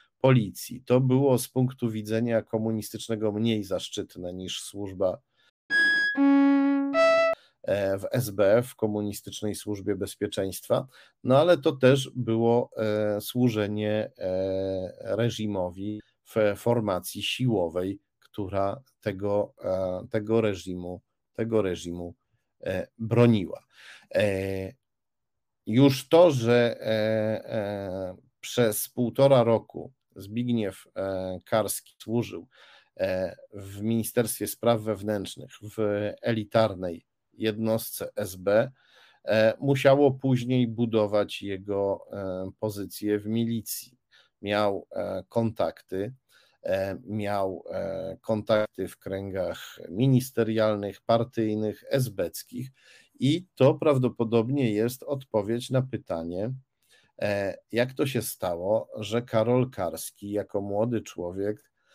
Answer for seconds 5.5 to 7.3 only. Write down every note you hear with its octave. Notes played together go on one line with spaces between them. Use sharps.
G#6
C#4
E5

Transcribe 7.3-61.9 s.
e, w SB, w komunistycznej służbie bezpieczeństwa, no ale to też było e, służenie e, reżimowi w formacji siłowej, która tego, tego reżimu, tego reżimu broniła. Już to, że e, e, przez półtora roku Zbigniew e, Karski służył w Ministerstwie Spraw Wewnętrznych, w elitarnej jednostce SB, musiało później budować jego pozycję w milicji. Miał kontakty, miał kontakty w kręgach ministerialnych, partyjnych, esbeckich. I to prawdopodobnie jest odpowiedź na pytanie, e, jak to się stało, że Karol Karski, jako młody człowiek,